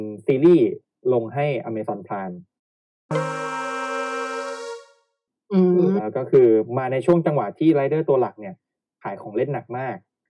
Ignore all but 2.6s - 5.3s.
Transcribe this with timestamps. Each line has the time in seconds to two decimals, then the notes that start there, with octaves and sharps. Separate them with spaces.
3.11 D#3 C4 A#4 C5 C#5